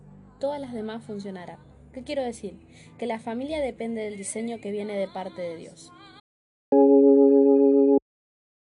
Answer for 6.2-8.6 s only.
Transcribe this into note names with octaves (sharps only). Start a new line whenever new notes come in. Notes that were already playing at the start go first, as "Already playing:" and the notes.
C#4 G#4